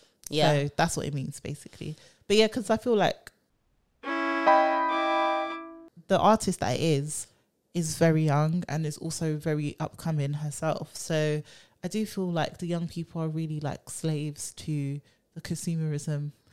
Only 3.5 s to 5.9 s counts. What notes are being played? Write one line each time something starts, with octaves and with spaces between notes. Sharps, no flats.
C#4 E4
D#5 G5 B5
E4 D6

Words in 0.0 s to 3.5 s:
Yeah. So that's what it means basically. But yeah, because I feel like